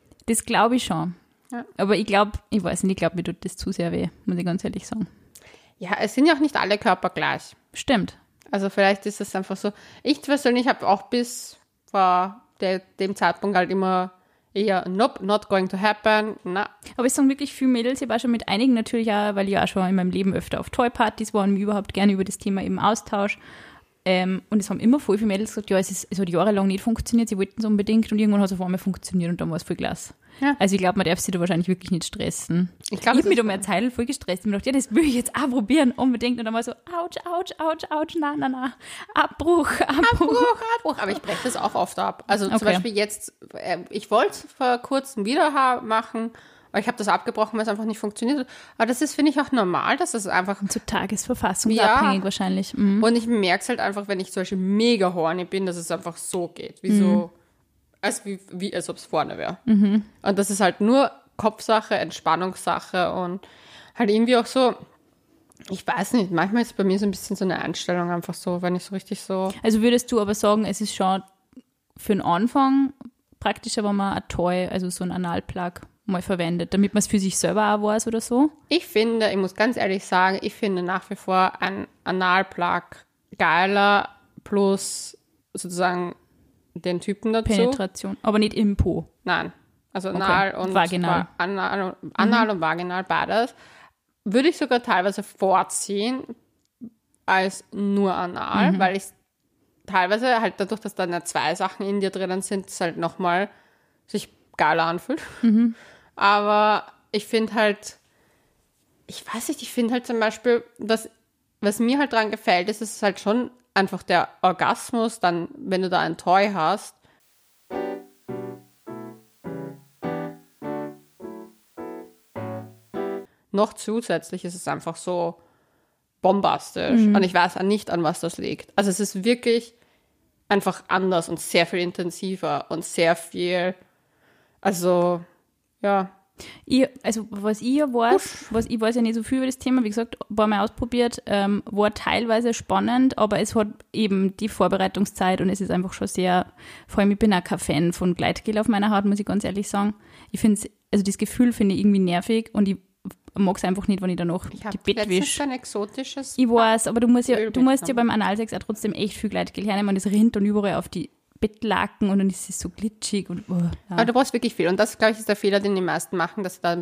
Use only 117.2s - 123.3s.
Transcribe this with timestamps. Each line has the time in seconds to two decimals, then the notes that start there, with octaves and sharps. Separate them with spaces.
117.70 F#3 B3 D4 G4
118.28 B2 G3 D4
118.87 B2 A3 E4 A4
119.44 C#3 E3 G3
120.03 E3 B3 D4 G4
120.62 D3 A3 D4 F#4
121.20 F#3 A3 E4
121.77 F#3 B3 E4 A4
122.36 A2 F#3 C#4 F#4
122.94 G3 B3 E4 G4